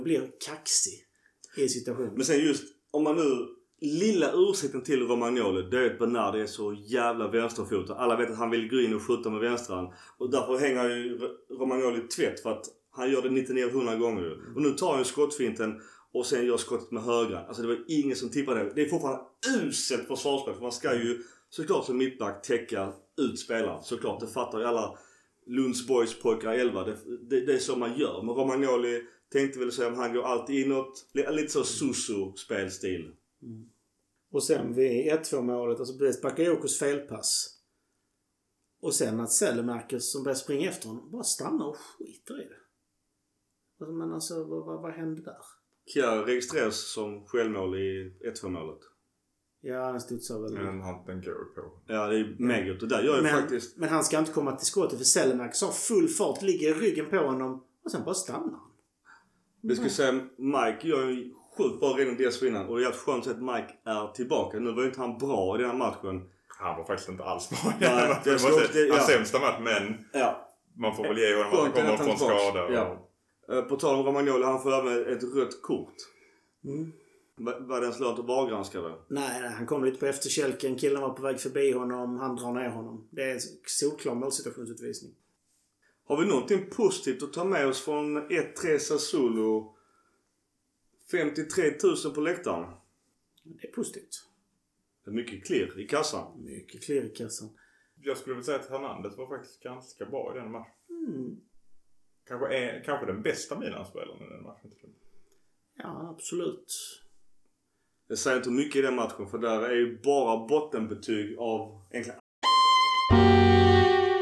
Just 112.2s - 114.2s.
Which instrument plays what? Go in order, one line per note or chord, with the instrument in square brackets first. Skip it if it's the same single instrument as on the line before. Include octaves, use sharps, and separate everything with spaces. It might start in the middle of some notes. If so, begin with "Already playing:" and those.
[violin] C6
[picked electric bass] F#2 A#3 [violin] F#4 G4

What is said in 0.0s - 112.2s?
blir kaxig i situationen. Men sen just, om man nu... Lilla ursäkten till Romagnoli, det är att Bernard är så jävla vänsterfotad. Alla vet att han vill gå in och skjuta med vänstran. Och därför hänger ju Romagnoli tvätt för att han gör det 99 av 100 gånger ju. Och nu tar han ju skottfinten och sen gör skottet med högra. Alltså det var ingen som tippade det. Det är fortfarande uselt försvarsspel. För man ska ju såklart som mittback täcka ut spelaren. Såklart, det fattar ju alla Lunds Boys pojkar 11. Det, det, det är så man gör. Men Romagnoli tänkte väl säga om han går alltid inåt. Lite så susu spelstil. Mm. Och sen vid 1-2 målet, alltså dels Bakayokos felpass. Och sen att Sellemarkers som börjar springa efter honom bara stannar och skiter i det. Alltså, men alltså vad, vad, vad hände där? Kjär registreras som självmål i 1-2 målet. Ja, han studsar väl. Men han, den går på. Ja, det är megert. Det där gör ju Men, faktiskt... men han ska inte komma till skottet för Sellemarkers har full fart, ligger i ryggen på honom och sen bara stannar han. Vi ska säga Mike gör ju en sjukt bra räddning dessförinnan. Och det är jävligt skönt att Mike är tillbaka. Nu var ju inte han bra i den här matchen. Han var faktiskt inte alls bra i Nej, den här matchen. det var hans ja. sämsta match, men Ja. man får väl ge honom att han kommer från skada. och- Ja. Eh, På tal om Romagnoli, han får även ett rött kort. Mm. Va- Var den slår inte VAR-granskare? Nej, nej, han kom lite på efterkälken. Killen var på väg förbi honom. Han drar ner honom. Det är en solklar målsituationsutvisning. Har vi någonting positivt att ta med oss från 1-3 Sassuolo? 53 000 på läktaren. Det är positivt. Det är mycket klirr i kassan. Mycket klirr i kassan. Jag skulle vilja säga att Hernandez var faktiskt ganska bra i den matchen. Kanske, är, kanske den bästa Milan-spelaren i den matchen. till. Ja, absolut. Det säger inte mycket i den matchen för där är ju bara bottenbetyg av egentligen